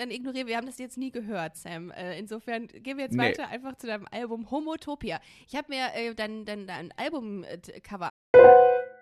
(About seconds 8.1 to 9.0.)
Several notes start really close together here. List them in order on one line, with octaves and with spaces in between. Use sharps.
B4 C5 F#5